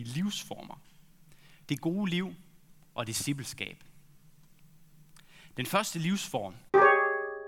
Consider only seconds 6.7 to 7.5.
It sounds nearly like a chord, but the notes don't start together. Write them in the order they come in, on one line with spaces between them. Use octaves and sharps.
G4 G#4 C#5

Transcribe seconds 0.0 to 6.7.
livsformer. Det gode liv og discipleskab. Den første livsform,